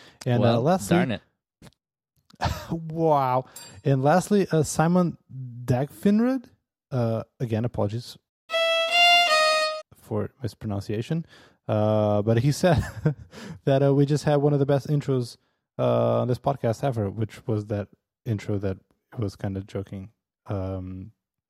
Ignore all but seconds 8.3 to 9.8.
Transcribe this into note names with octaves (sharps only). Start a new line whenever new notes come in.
E5
F5
D#5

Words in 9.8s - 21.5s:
for mispronunciation. Uh, but he said that uh, we just had one of the best intros uh, on this podcast ever, which was that intro that was kind of joking. Um,